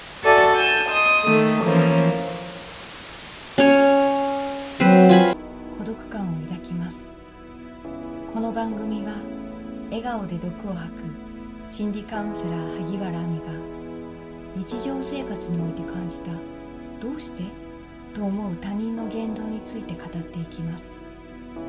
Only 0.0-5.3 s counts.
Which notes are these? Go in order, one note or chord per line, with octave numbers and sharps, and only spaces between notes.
F#4 A4 D5 E5 G#5
G#5 E6 G6
D#5 C6 D#6
D#3 A3
E3 F3 A#3 C#4
C#4 C#5
F#3 C4 B4
F4 G#5 B5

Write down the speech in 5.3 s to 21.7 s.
孤独感を抱きます。この番組は笑顔で毒を吐く心理カウンセラー萩原亜美が日常生活において感じた「どうして?」と思う他人の言動について語っていきます。